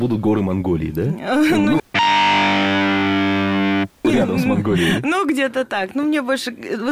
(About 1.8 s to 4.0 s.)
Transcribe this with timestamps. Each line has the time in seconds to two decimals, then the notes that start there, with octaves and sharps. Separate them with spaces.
1.95 G2 A#5